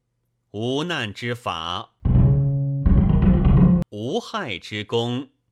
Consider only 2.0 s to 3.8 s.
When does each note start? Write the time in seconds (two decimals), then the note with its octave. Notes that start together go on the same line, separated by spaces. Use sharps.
2.05 C3
2.15 C#3
2.86 C#3
2.97 D#3
3.09 D#3
3.22 F3
3.33 D#3
3.45 C#3
3.57 F3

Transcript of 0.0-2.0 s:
无难之法。